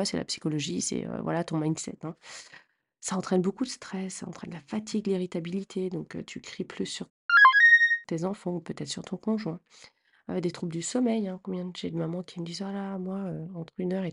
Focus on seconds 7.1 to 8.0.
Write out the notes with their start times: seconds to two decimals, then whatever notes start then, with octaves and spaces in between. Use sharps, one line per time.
7.29 F6
7.37 G#6
7.45 C6
7.52 G#6
7.60 A#6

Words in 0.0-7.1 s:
C'est la psychologie, c'est, heu, voilà, ton mindset, hein. Ça entraîne beaucoup de stress, ça entraîne la fatigue, l'irritabilité, donc tu cries plus sur